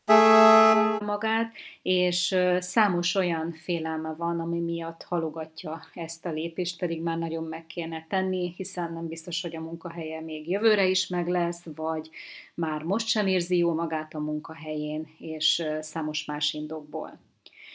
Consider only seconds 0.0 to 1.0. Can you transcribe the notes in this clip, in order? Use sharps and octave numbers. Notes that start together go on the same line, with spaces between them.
A3 G#4 E5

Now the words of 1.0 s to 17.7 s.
magát, és számos olyan félelme van, ami miatt halogatja ezt a lépést, pedig már nagyon meg kéne tenni, hiszen nem biztos, hogy a munkahelye még jövőre is meg lesz, vagy már most sem érzi jó magát a munkahelyén, és számos más indokból.